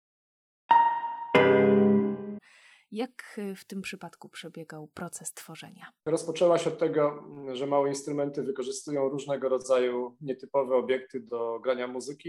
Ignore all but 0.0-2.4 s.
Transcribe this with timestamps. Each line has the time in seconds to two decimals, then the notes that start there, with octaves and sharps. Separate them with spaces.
0.71 A#5
1.35 G#2 C#3 G#3 G4 B4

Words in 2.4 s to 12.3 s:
Jak w tym przypadku przebiegał proces tworzenia? Rozpoczęła się od tego, że małe instrumenty wykorzystują różnego rodzaju nietypowe obiekty do grania muzyki